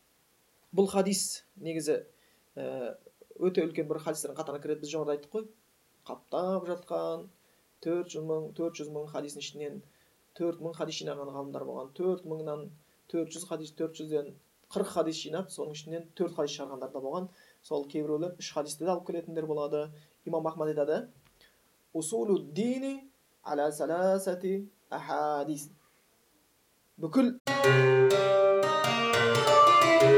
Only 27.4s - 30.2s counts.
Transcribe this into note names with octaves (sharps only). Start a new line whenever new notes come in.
C#4
C3
G3
D#4
A#3
A#2
A4
D5
F4
E4
C#3